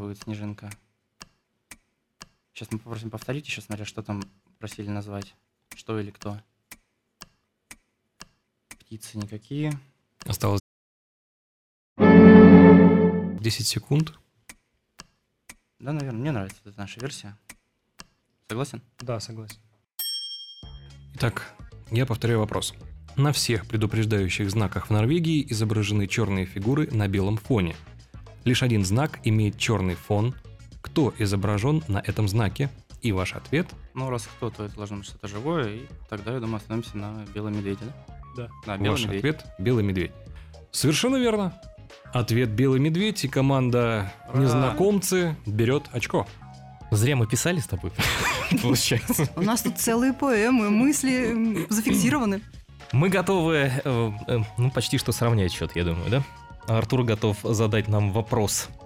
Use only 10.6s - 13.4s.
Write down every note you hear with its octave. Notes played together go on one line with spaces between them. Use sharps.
F#2 F3 G3 A3 A4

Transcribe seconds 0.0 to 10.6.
будет снежинка. Сейчас мы попросим повторить еще, смотря, что там просили назвать. Что или кто. Птицы никакие. Осталось